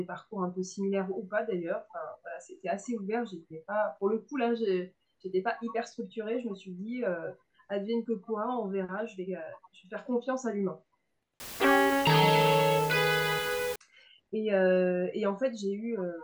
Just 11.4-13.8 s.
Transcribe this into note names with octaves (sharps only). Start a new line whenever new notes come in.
C#4 G4
D#3 A4 C#5 A#5
G#4 B4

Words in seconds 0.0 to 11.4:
parcours un peu similaires ou pas d'ailleurs. Enfin, voilà, c'était assez ouvert. J'étais pas, pour le coup là, j'étais pas hyper structurée. Je me suis dit, euh, advienne que quoi, on verra. Je vais, faire confiance à l'humain.